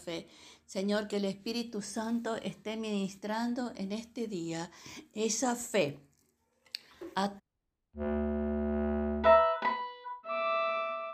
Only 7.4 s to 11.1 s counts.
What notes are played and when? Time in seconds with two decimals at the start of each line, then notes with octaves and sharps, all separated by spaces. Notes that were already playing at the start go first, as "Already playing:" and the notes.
7.96 D2
9.24 B4 E5 A#5
9.62 B4 B5
10.26 E5 D6